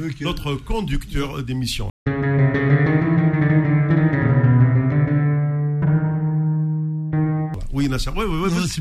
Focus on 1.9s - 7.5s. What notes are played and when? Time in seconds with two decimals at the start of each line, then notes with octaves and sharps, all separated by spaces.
2.07 C#3
2.23 C#3
2.38 C3
2.54 C#3
2.70 D3
2.86 D#3
3.01 E3
3.18 D#3
3.33 D#3
3.41 D3
3.50 D#3
3.65 D3
3.90 E3
3.97 D#3
4.13 C#3
4.22 A#2
4.29 B2
4.44 B2
4.60 C3
4.75 C3
4.92 D3
5.08 D3
5.82 E3
5.87 D#3
7.13 D#3